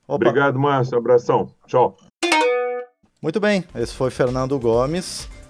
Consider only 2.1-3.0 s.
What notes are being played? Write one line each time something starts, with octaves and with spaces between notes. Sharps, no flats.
F4
D#4
B3